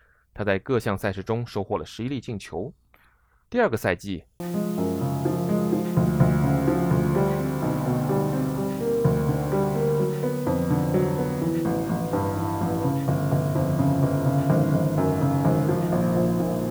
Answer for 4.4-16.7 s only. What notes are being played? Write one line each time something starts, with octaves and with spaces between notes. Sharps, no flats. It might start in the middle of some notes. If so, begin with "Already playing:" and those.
Already playing: F3
G#3
F#2
C#3
F3
G#3
F3
D2
D2
C#3
F3
D2
G3
C4
B1
B2
G3
C4
G3
A#3
D2
D3
G3
A#3
F#3
B3
F2
D3
F#3
B3
E3
A1
A1
G2
E3
A1
C#3
G1
G1
F2
C#3
G1
C#3
G#1
G#1
F#2
C#3
G#1
F3
A#1
A#1
A#2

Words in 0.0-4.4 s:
他在各项赛事中收获了十一粒进球。第二个赛季。